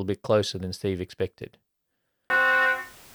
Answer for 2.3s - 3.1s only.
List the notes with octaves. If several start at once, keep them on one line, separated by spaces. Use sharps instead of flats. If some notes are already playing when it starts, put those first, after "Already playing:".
Already playing: C4 F#4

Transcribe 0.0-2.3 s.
bit closer than Steve expected.